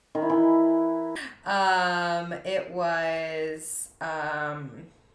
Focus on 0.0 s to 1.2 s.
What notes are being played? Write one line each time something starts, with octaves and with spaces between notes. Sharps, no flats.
D#3
E4
E3